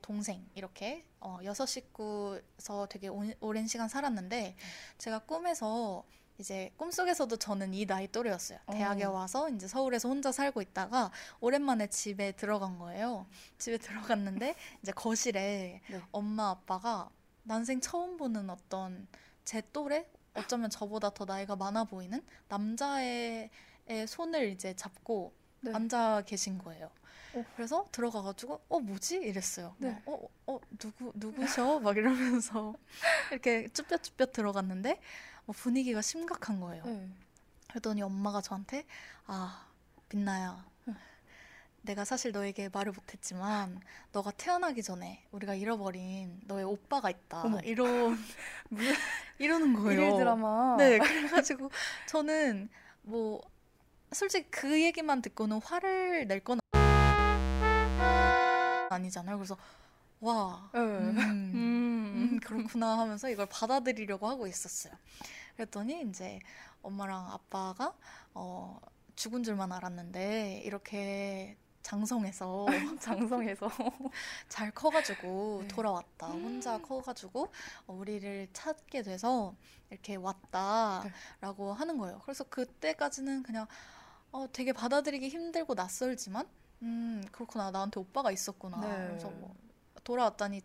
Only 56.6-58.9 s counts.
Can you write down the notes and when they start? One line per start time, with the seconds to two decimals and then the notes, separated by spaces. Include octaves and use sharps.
56.74 C#2 C#3 G#4
57.18 C2
57.61 A4
57.99 F4 B4 F#5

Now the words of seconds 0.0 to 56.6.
동생 이렇게 어, 여섯 식구에서 되게 오, 오랜 시간 살았는데 제가 꿈에서 이제 꿈속에서도 저는 이 나이 또래였어요. 어. 대학에 와서 이제 서울에서 혼자 살고 있다가 오랜만에 집에 들어간 거예요. 집에 들어갔는데 이제 거실에 네. 엄마 아빠가 난생 처음 보는 어떤 제 또래 어쩌면 저보다 더 나이가 많아 보이는 남자의 의 손을 이제 잡고 네. 앉아 계신 거예요. 어. 그래서 들어가가지고 어 뭐지 이랬어요. 네. 막, 어, 어 누구 누구셔 막 이러면서 이렇게 쭈뼛쭈뼛 들어갔는데 어, 분위기가 심각한 거예요. 네. 그랬더니 엄마가 저한테 아 빛나야 내가 사실 너에게 말을 못했지만 너가 태어나기 전에 우리가 잃어버린 너의 오빠가 있다 어머. 이런 이러는 거예요. 일일 드라마. 네, 그래가지고 저는 뭐 솔직히 그 얘기만 듣고는 화를 낼건